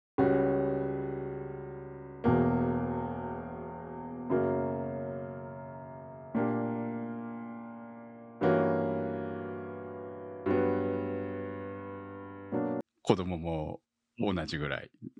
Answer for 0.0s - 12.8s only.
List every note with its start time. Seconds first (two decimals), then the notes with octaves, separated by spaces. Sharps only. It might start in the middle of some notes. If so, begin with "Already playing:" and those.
0.18 C#2 C#3 G3 C#4 F#4
2.24 E1 E2 B2 A#3
4.30 F#2 C#3 F#3 A#3
6.35 A#2 A#3 D4 G4
8.41 G2 E3 A#3 C#4 F#4
10.46 G2 F#3 B3
12.52 B2 F#3 A#3 D4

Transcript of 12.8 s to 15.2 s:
子供も同じぐらい